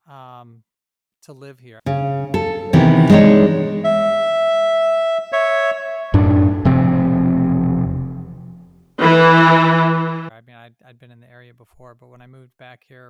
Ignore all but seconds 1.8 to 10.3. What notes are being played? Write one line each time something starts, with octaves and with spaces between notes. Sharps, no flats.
C#3
A4
C3 D#3 E3 B3
G#3 D4 D#4 A#4 C#5
E5
C#5 E5
F#2 A2 D4
E1 C3 F3 C4
E3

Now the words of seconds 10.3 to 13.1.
I mean, I'd, I'd been in the area before, but when I moved back here